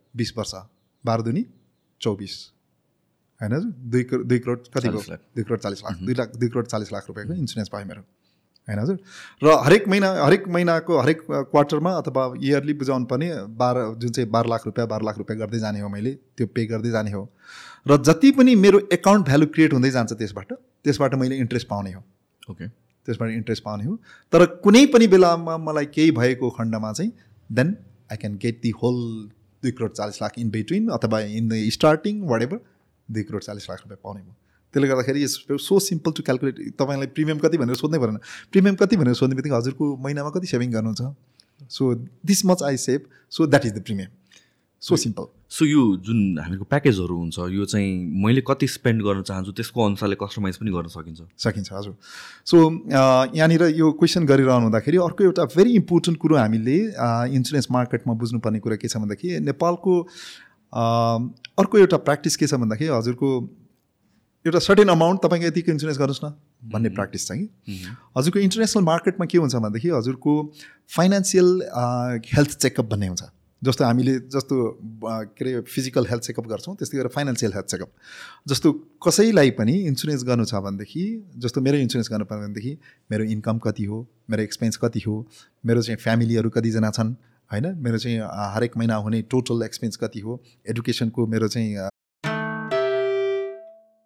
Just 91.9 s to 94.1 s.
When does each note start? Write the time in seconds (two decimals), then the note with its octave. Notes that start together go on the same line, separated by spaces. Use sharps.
92.24 D#3 A3
92.71 G4 E5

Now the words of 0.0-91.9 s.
बिस वर्ष। बाह्र दुनी चौबिस। होइन? दुई करोड दुई करोड कतिको। दुई करोड चालिस लाख। दुई लाख दुई करोड चालिस लाख रुपियाँको इन्सुरेन्स पाएँ मेरो। होइन हजुर? र हरेक महिना हरेक महिनाको हरेक क्वार्टरमा अथवा इयरली बुझाउनु पर्ने बाह्र जुन चाहिँ बाह्र लाख रुपियाँ बाह्र लाख रुपियाँ गर्दै जाने हो मैले त्यो पे गर्दै जाने हो। र जति पनि मेरो एकाउन्ट भ्यालु क्रिएट हुँदै जान्छ त्यसबाट त्यसबाट मैले इन्ट्रेस्ट पाउने हो। ओके त्यसबाट इन्ट्रेस्ट पाउने हो। तर कुनै पनि बेलामा मलाई केही भएको खण्डमा चाहिँ then I can get the whole दुई करोड चालिस लाख इन बिट्विन अथवा in the starting वाट एभर दुई करोड चालिस लाख रुपियाँ पाउने भयो त्यसले गर्दाखेरि सो सिम्पल टु क्यालकुलेट तपाईँलाई प्रिमियम कति भनेर सोध्नै परेन। प्रिमियम कति भनेर सोध्ने बित्तिकै हजुरको महिनामा कति सेभिङ गर्नुहुन्छ? So this much I save so that is the premium so simple so यो जुन हामीको प्याकेजहरू हुन्छ यो चाहिँ मैले कति स्पेन्ड गर्न चाहन्छु त्यसको अनुसारले कस्टमाइज पनि गर्न सकिन्छ। सकिन्छ हजुर। सो यहाँनिर यो क्वेसन गरिरहनु हुँदाखेरि अर्को एउटा भेरी इम्पोर्टेन्ट कुरो हामीले इन्सुरेन्स मार्केटमा बुझ्नुपर्ने कुरा के छ भन्दाखेरि नेपालको अर्को एउटा प्र्याक्टिस के छ भन्दाखेरि हजुरको एउटा सर्टेन अमाउन्ट तपाईँको यतिको इन्सुरेन्स गर्नुहोस् न भन्ने प्र्याक्टिस छ कि? हजुरको इन्टरनेसनल मार्केटमा के हुन्छ भनेदेखि हजुरको फाइनेन्सियल हेल्थ चेकअप भन्ने हुन्छ। जस्तो हामीले जस्तो के अरे फिजिकल हेल्थ चेकअप गर्छौँ त्यस्तै गरेर फाइनेन्सियल हेल्थ चेकअप जस्तो कसैलाई पनि इन्सुरेन्स गर्नु छ भनेदेखि जस्तो मेरो इन्सुरेन्स गर्नु पर्यो भनेदेखि मेरो इन्कम कति हो मेरो एक्सपेन्स कति हो मेरो चाहिँ फ्यामिलीहरू कतिजना छन् होइन? मेरो चाहिँ हरेक महिना हुने टोटल एक्सपेन्स कति हो? एडुकेसनको मेरो चाहिँ